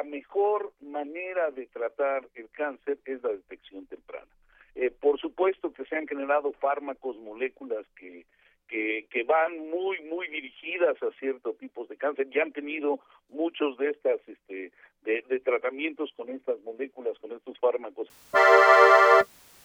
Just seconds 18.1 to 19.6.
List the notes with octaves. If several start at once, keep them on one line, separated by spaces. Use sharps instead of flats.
G4 A#4 D5 E5 C6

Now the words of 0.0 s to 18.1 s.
mejor manera de tratar el cáncer es la detección temprana. Eh, por supuesto que se han generado fármacos, moléculas que, que, van muy, muy dirigidas a ciertos tipos de cáncer. Ya han tenido muchos de estas, este, de, de tratamientos con estas moléculas, con estos fármacos,